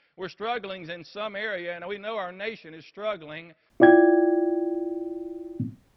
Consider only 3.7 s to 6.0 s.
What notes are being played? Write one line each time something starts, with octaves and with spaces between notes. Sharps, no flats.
E4 F4 D5 G5 G#6